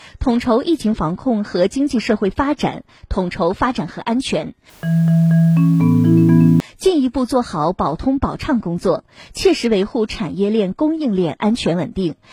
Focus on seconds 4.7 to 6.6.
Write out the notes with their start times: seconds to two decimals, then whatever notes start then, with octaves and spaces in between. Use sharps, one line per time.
4.83 E3
5.08 E3
5.31 E3
5.56 E3 C#4
5.80 A2 B3
6.05 E3 E4
6.17 C#4
6.29 E3 B3
6.41 C#4